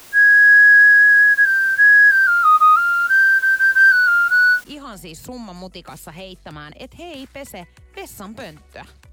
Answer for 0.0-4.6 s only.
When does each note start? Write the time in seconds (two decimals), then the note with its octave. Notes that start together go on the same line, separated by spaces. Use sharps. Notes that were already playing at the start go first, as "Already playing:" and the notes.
0.13 G#6
1.37 G#6
1.45 G6
1.77 G#6
2.10 G6
2.27 F6
2.43 D#6
2.60 D#6
2.76 F6
3.09 G6
3.41 G6
3.59 G6
3.74 G6
3.91 F#6
4.07 F6
4.30 F#6